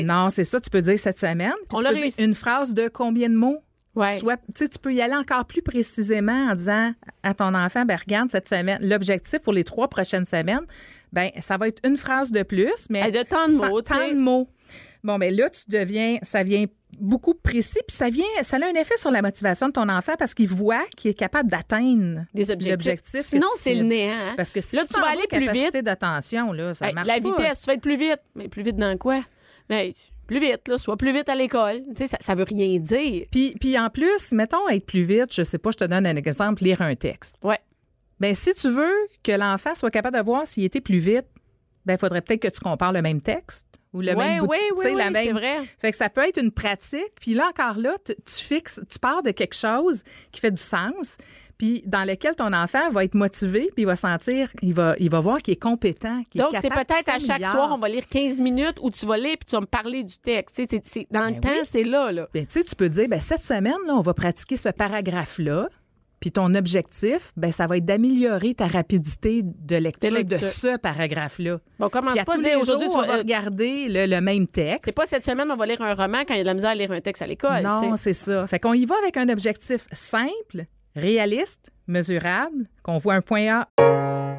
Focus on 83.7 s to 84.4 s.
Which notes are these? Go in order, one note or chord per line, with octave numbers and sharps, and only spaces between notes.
C#3 A#4 C#5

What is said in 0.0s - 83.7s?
non, c'est ça, tu peux dire cette semaine. On tu peux dire une phrase de combien de mots? Ouais. Soit, tu peux y aller encore plus précisément en disant à ton enfant, ben regarde cette semaine, l'objectif pour les trois prochaines semaines, ben ça va être une phrase de plus, mais Ah, de tant de mots, tant de mots. Bon, ben là, tu deviens, ça vient beaucoup précis, puis ça vient, ça a un effet sur la motivation de ton enfant parce qu'il voit qu'il est capable d'atteindre Des objectifs. l'objectif que Sinon, c'est le néant. hein. Parce que si là, tu, tu vas aller plus vite. d'attention, là, ça Hey, marche la pas. vitesse, tu vas être plus vite. Mais plus vite dans quoi? Mais plus vite, là, soit plus vite à l'école. Tu sais, ça, ça veut rien dire. Puis, puis en plus, mettons être plus vite, je sais pas, je te donne un exemple, lire un texte. Ouais. Ben si tu veux que l'enfant soit capable de voir s'il était plus vite, ben il faudrait peut-être que tu compares le même texte ou le Ouais, même bout de- ouais, la même- c'est vrai. Fait que ça peut être une pratique, puis là encore là, tu, tu fixes, tu pars de quelque chose qui fait du sens, puis dans lequel ton enfant va être motivé, puis il va sentir, il va il va voir qu'il est compétent, qu'il est Donc, c'est peut-être à chaque soir, on va lire 15 minutes où tu vas lire puis tu vas me parler du texte. Tu sais, c'est- c'est- dans le Ben temps, c'est là, là. Ben, tu sais, tu peux dire, ben, cette semaine, là, on va pratiquer ce paragraphe-là. Puis ton objectif, ben, ça va être d'améliorer ta rapidité de lecture de, ce paragraphe-là. Bon, commence Puis à pas à tous dire aujourd'hui, tu on vas- va regarder le, le même texte. C'est pas cette semaine, on va lire un roman quand il y a de la misère à lire un texte à l'école. Non, c'est ça. Fait qu'on y va avec un objectif simple, réaliste, mesurable, qu'on voit un point A,